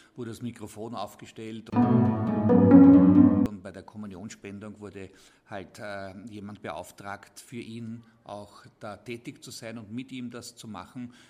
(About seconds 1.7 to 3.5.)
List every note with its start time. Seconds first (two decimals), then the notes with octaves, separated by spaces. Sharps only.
1.72 A2 B3
1.82 B2 A3
2.05 A2
2.27 G#2
2.49 F#2 B3
2.71 F2 C#4
2.84 G#2
2.93 F#2 D4
3.15 G#2 B3